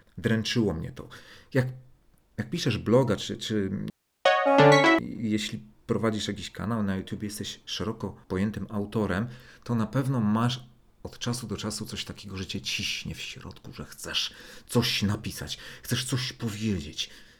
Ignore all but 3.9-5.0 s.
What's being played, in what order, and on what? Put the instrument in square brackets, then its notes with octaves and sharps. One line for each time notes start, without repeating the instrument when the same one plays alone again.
[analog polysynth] C#5 D#5 F#5
[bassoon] C#4
[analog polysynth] D3 D4
C#6 B6
E4 F#4 E5